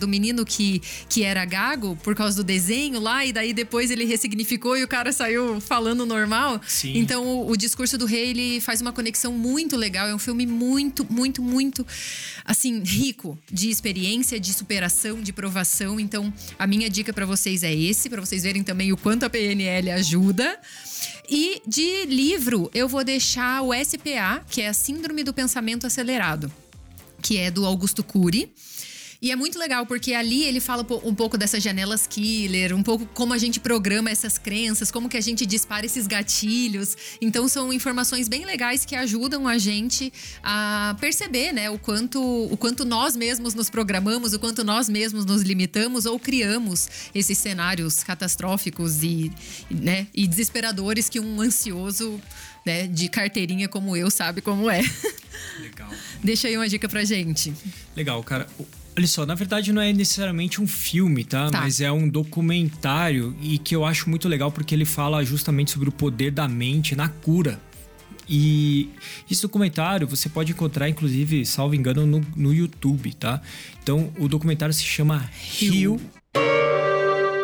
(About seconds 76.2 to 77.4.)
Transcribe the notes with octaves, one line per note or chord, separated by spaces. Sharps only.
D3 A#4 C#5
G4